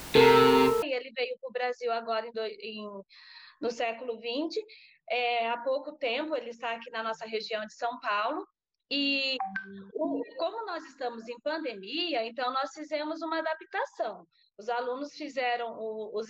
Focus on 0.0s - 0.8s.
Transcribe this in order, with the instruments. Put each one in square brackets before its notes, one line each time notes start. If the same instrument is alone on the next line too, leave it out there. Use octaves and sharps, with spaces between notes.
[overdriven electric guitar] C3 [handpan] A4 A#4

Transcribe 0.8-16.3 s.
e ele veio para o Brasil agora em, em, no século XX. É, há pouco tempo ele está aqui na nossa região de São Paulo. E o, como nós estamos em pandemia, então nós fizemos uma adaptação. Os alunos fizeram o, os